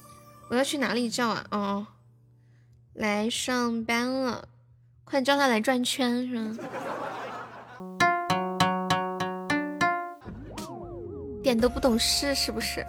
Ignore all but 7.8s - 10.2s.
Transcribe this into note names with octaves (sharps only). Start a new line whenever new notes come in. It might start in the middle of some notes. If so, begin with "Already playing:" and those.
Already playing: F#3
F4
F#3
F#3
F#3
F#3
D4
F4